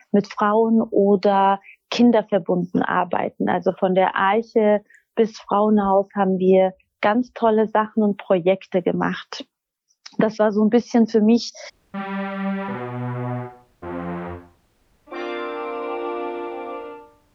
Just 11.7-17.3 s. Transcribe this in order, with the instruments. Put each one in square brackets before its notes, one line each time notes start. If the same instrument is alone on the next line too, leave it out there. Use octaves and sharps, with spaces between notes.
[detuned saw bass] G3
B2
F2
[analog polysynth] C4 F4 D6 [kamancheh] D4 A#4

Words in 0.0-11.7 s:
mit Frauen oder Kinder verbunden arbeiten. Also von der Arche bis Frauenhaus haben wir ganz tolle Sachen und Projekte gemacht. Das war so ein bisschen für mich